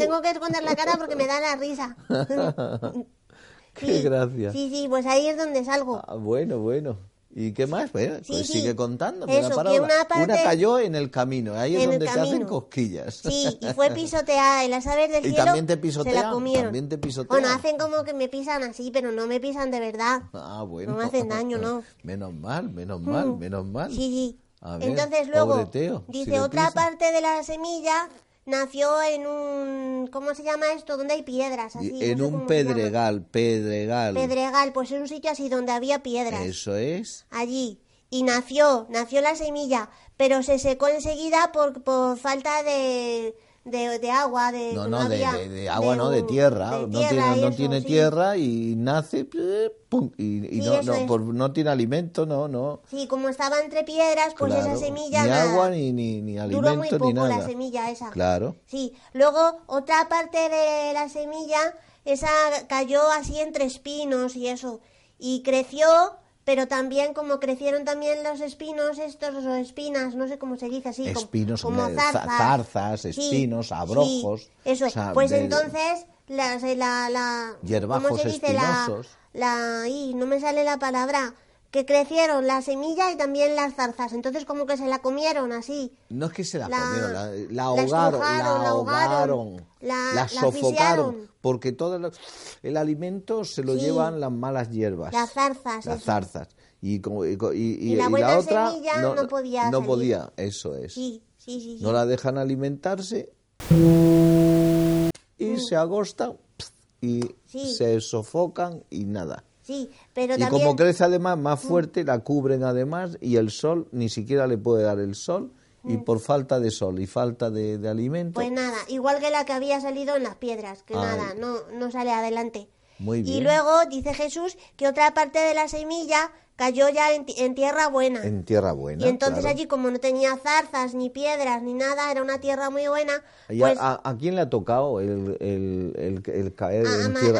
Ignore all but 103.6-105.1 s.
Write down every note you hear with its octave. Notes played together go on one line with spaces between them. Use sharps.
E3